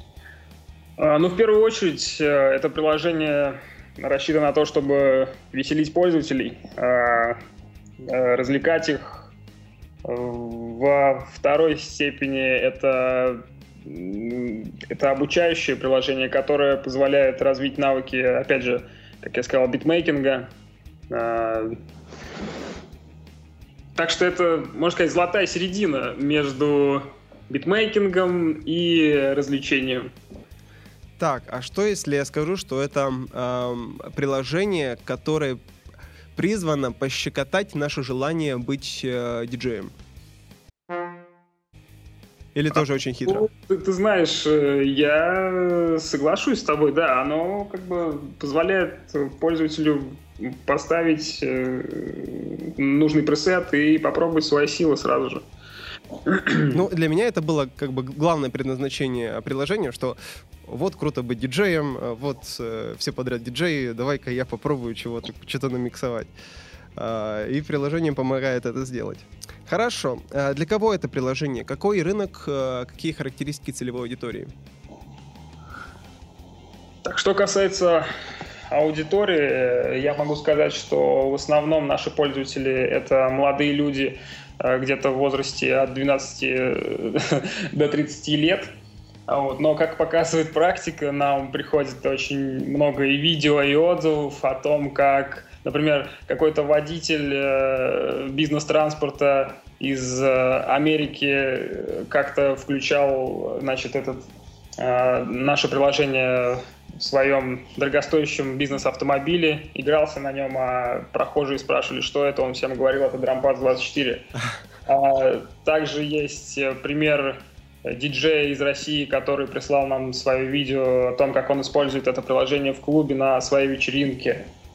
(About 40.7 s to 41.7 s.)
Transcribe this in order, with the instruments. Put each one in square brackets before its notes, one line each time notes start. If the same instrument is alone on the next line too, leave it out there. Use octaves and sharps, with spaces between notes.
[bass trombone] F3